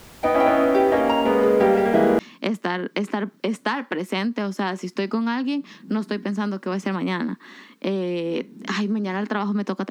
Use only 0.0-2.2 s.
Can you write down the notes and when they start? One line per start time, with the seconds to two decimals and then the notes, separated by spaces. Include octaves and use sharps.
0.23 B3 D#4 G5
0.34 C#4 E4
0.40 G5
0.46 B3 D#4
0.58 C#4
0.75 G4
0.92 A#3 C#4 D#5
1.09 A#5
1.25 G#3 B3 E4
1.43 G#4
1.60 G3 A#3 G4
1.77 G4
1.85 A#3
1.93 E3 G#3 E5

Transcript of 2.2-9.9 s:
estar, estar, estar presente. O sea, si estoy con alguien, no estoy pensando qué voy a hacer mañana. Eh, ay, mañana el trabajo me toca.